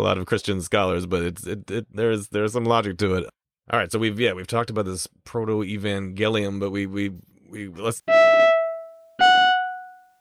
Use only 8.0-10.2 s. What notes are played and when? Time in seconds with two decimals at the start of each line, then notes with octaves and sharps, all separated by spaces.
8.10 E5
9.20 F#5